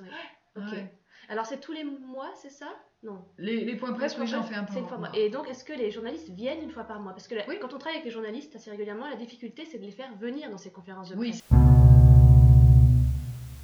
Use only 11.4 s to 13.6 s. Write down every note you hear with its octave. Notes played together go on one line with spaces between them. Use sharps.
C#2 B2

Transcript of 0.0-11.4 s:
ouais. Ok. Ouais. Alors c'est tous les mois, c'est ça? Non. Les, les points presse, oui, j'en fais un peu. c'est une par fois mois. par mois. Et donc est-ce que les journalistes viennent une fois par mois? Parce que la- Oui. quand on travaille avec les journalistes assez régulièrement, la difficulté c'est de les faire venir dans ces conférences de Oui, presse.